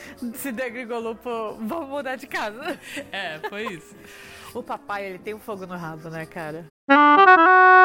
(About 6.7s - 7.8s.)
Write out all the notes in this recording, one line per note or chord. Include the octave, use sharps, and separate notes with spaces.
C#4
D4
G4
F#4
E4
F#4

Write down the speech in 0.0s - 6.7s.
Se degringolou por vamos mudar de casa. É, foi isso. O papai, ele tem um fogo no rabo, né, cara?